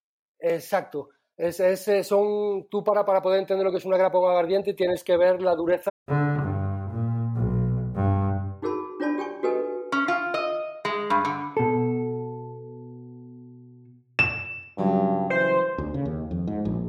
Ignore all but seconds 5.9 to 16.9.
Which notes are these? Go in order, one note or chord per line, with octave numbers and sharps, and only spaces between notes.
D3
G2
A#2
B1
G2
D#4 F#4 G#4 A#4 A5 B5
D4 F4 C#5 D5 A5 B5
G4 G5 G#5 C#6
F#4 G4 A4 B4 D#5 G#5
C#4
F4
D#5
G#3
G2
D3
B2 A4
E7
G2 C#3 F#3 G3
E3 C5
D2
C#3
D#2
F2
G#2
A#1